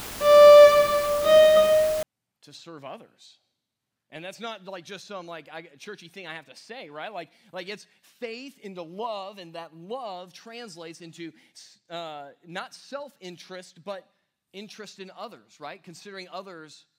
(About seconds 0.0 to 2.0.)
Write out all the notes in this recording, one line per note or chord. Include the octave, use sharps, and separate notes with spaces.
D5
D#5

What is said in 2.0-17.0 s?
to serve others. And that's not like just some like churchy thing I have to say, right? Like, like it's faith into love, and that love translates into uh, not self interest, but interest in others, right? Considering others